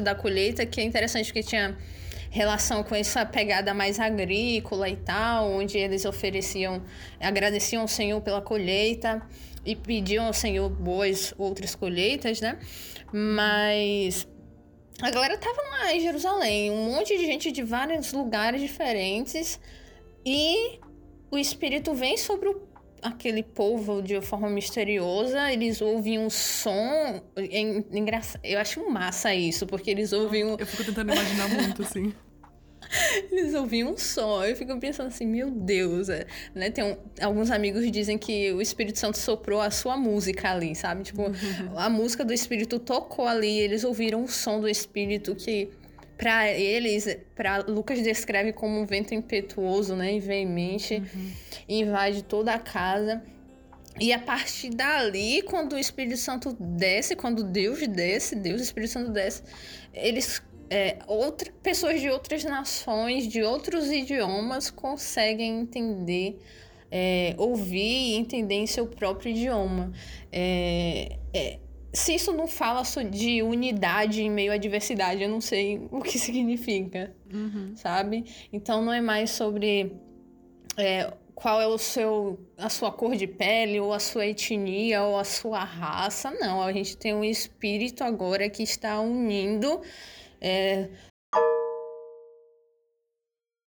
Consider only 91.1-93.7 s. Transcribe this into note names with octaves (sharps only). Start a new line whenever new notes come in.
A#4 D#5 A5 B5 D6